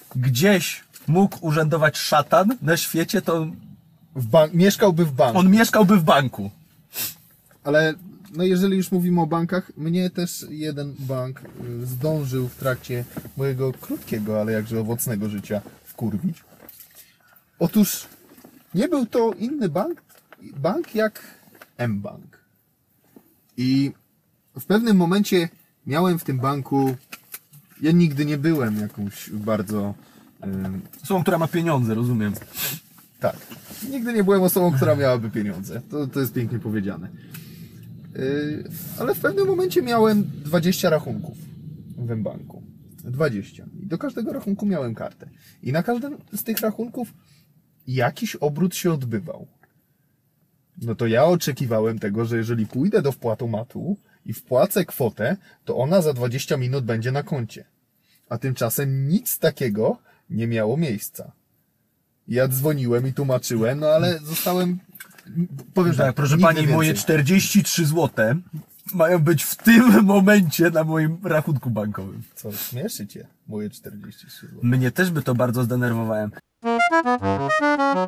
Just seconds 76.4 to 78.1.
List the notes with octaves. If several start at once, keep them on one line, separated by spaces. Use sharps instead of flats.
A#3
F5
E4
B3
G2
C#3
D#5
D4
C#4
F#3